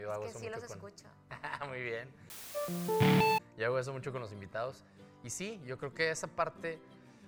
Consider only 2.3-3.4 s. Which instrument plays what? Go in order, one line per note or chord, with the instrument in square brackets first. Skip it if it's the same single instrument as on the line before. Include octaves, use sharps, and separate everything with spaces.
[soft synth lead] D5
F3
A4
[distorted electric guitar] D3 F#3
A5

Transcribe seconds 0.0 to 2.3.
Yo Es hago que eso sí mucho los con... escucho. Muy bien,